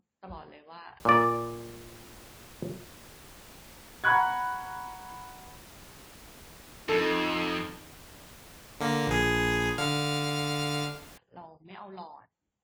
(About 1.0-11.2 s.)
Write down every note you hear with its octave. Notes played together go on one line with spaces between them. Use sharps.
A#2 D5
F#5 A#5 B5 C#6 F#6 G#6
F2 D#4 A4
D3 A#3
A#1 G#4
D3 F5 F6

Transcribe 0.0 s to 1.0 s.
ตลอดเลยว่า